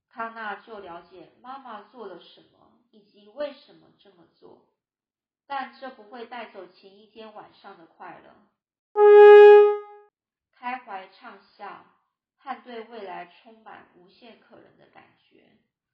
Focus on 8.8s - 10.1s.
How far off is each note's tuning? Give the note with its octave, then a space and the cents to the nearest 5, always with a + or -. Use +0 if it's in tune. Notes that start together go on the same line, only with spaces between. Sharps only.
G#4 +0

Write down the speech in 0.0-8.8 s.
康纳就了解妈妈做了什么，以及为什么这么做。但这不会带走前一天晚上的快乐、